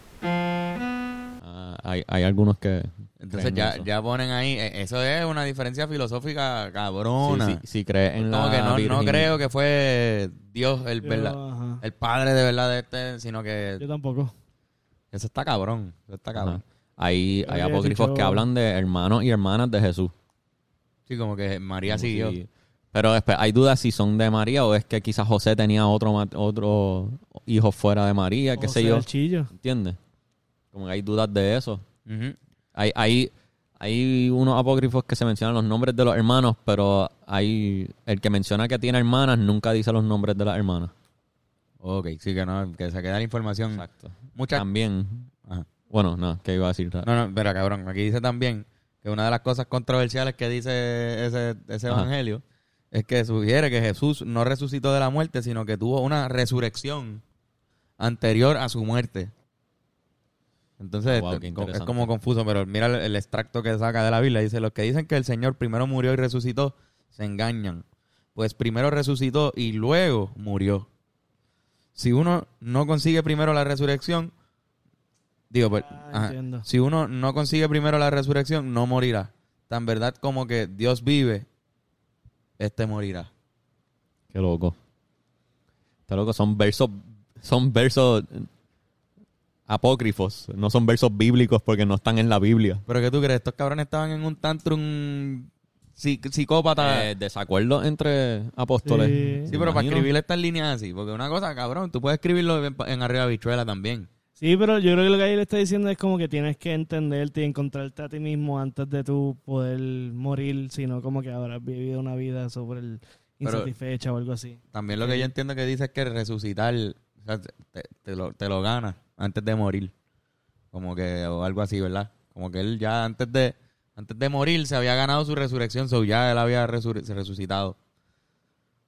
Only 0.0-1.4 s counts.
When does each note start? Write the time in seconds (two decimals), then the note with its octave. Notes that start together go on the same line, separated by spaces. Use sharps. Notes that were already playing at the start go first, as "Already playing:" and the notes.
0.22 F3
0.78 B3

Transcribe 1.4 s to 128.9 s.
Ah, hay, hay algunos que... Entonces creen ya, eso. ya ponen ahí, eh, eso es una diferencia filosófica cabrona. Sí, sí, sí cree en Como la que no, no creo que fue Dios el, Yo, verdad, ajá. el padre de verdad de este, sino que Yo tampoco. eso está cabrón. Eso está Ajá. cabrón. Hay, Yo hay había apócrifos dicho- que hablan de hermanos y hermanas de Jesús. Sí, como que María Como siguió. si- Pero después hay dudas si son de María o es que quizás José tenía otro otro hijo fuera de María, qué O sé sea, yo. el chillo. ¿Entiendes? Como que hay dudas de eso. Hay, hay, hay unos apócrifos que se mencionan los nombres de los hermanos, pero hay el que menciona que tiene hermanas nunca dice los nombres de las hermanas. Ok, sí que no, que se queda la información. Exacto. Muchas También, Ajá. bueno, no, ¿qué iba a decir? No, no, pero cabrón, aquí dice también que una de las cosas controversiales que dice ese, ese Ajá. Es que sugiere que Jesús no resucitó de la muerte, sino que tuvo una resurrección anterior a su muerte. Entonces, Wow, es como confuso, pero mira el, extracto que saca de la Biblia. Dice, los que dicen que el Señor primero murió y resucitó, se engañan. Pues primero resucitó y luego murió. Si uno no consigue primero la resurrección, digo, pues, Ah, ajá, si uno no consigue primero la resurrección, no morirá. Tan verdad como que Dios vive, este morirá. Qué loco. Está loco, son versos, son versos apócrifos, no son versos bíblicos porque no están en la Biblia. Pero ¿qué tú crees? Estos cabrones estaban en un tantrum psi- psicópata. Eh, desacuerdo entre apóstoles. Sí. pero para escribir estas líneas así. Porque una cosa, cabrón, tú puedes escribirlo en, en arriba bichuela también. Sí, pero yo creo que lo que ahí le está diciendo es como que tienes que entenderte y encontrarte a ti mismo antes de tú poder morir, sino como que habrás vivido una vida sobre el Pero- insatisfecha o algo así. También lo que yo entiendo que dice es que resucitar o sea, te, te lo, te lo ganas antes de morir. Como que, o algo así, ¿verdad? Como que él ya antes de antes de morir se había ganado su resurrección, so ya él había resucitado.